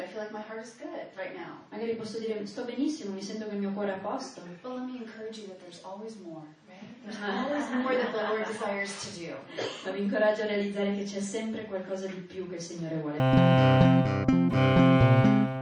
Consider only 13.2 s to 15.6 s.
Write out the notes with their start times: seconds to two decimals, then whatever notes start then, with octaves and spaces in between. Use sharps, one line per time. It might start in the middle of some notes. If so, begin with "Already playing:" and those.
Already playing: C3
13.33 F3 C4
13.57 G2
13.81 F3 C4
14.05 G2
14.28 F3 C4
14.52 G2 C3
14.76 F3 C4
15.00 A#2
15.24 G#3 C4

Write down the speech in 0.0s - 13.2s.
I feel like my heart is good right now. Magari posso dire sto benissimo, mi sento che il mio cuore è a posto. But let me encourage you that there's always more, right? There's always more that the Lord desires to do. Ma vi incoraggio a realizzare che c'è sempre qualcosa di più che il Signore vuole